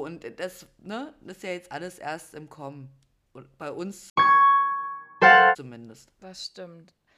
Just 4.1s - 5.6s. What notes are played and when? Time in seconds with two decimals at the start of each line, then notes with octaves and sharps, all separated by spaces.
4.17 C#6 G#6
5.21 A4 C5 F5 F#5 A6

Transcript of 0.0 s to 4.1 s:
Und das, ne, das ist ja jetzt alles erst im Kommen. Bei uns